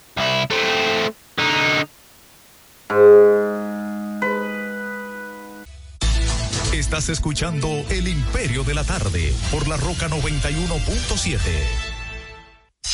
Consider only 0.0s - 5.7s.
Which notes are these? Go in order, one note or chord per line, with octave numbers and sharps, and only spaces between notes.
C2 E4
A3 C4
D3 D#4
G#2
B4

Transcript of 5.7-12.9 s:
Estás escuchando El Imperio de la Tarde por la Roca 91.7.